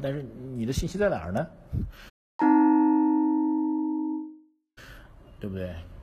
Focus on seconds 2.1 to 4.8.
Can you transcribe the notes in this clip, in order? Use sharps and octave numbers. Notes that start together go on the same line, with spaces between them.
C4 D#4 A5 A#5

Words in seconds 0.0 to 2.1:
但是你的信息在哪儿呢？